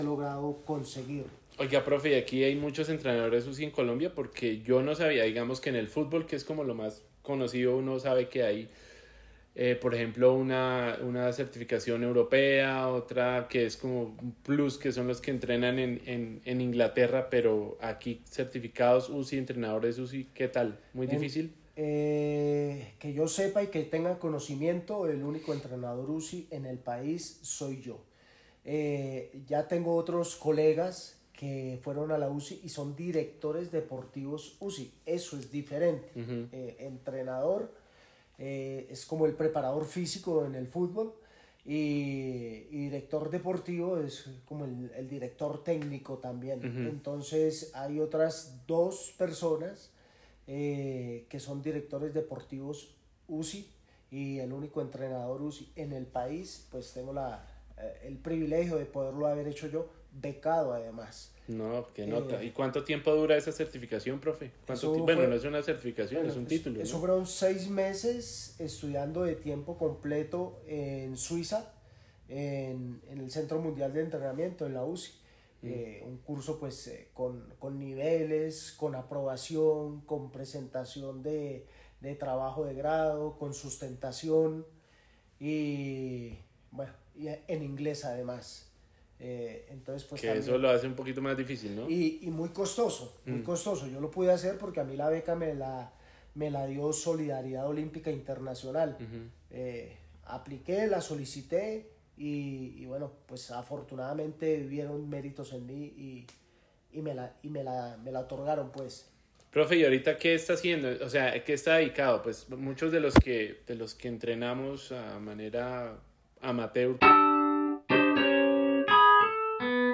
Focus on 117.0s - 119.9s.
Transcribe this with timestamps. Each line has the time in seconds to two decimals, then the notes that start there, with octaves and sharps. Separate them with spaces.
117.02 D4 G4 F#5 A5 E6
117.90 D4 G4 C5 D#5
118.16 C#4 G4 A#4 C5 C#5
118.88 G#4 B5
119.21 A4
119.60 B3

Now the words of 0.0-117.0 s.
logrado conseguir. Oiga, profe, aquí hay muchos entrenadores UCI en Colombia porque yo no sabía, digamos que en el fútbol, que es como lo más conocido, uno sabe que hay, eh, por ejemplo, una, una, certificación europea, otra que es como un plus, que son los que entrenan en, en, en Inglaterra, pero aquí certificados UCI, entrenadores UCI, ¿qué tal? ¿Muy difícil? eh, que yo sepa y que tenga conocimiento, el único entrenador UCI en el país soy yo. Eh, ya tengo otros colegas que fueron a la UCI y son directores deportivos UCI. Eso es diferente. Eh, entrenador es como el preparador físico en el fútbol y, director deportivo es como el, director técnico también. Entonces hay otras dos personas eh, que son directores deportivos UCI y el único entrenador UCI en el país, pues tengo la, eh, el privilegio de poderlo haber hecho yo, becado además. No, qué nota. ¿Y cuánto tiempo dura esa certificación, profe? bueno, no es una certificación, es un título. Eso fueron seis meses estudiando de tiempo completo en Suiza, en, en, el Centro Mundial de Entrenamiento, en la UCI. Mm. Eh, un curso pues eh, con, con, niveles, con aprobación, con presentación de, de trabajo de grado, con sustentación y bueno, y en inglés además. Eh, entonces, pues, que eso lo hace un poquito más difícil, ¿no? Y, y muy costoso, muy mm. costoso. Yo lo pude hacer porque a mí la beca me la, me la dio Solidaridad Olímpica Internacional. Eh, apliqué, la solicité y, y, bueno, pues afortunadamente vieron méritos en mí y, y, me, la, y me, la, me la otorgaron, pues. Profe, ¿y ahorita qué está haciendo? O sea, ¿qué está dedicado? Pues muchos de los que, de los que entrenamos a manera amateur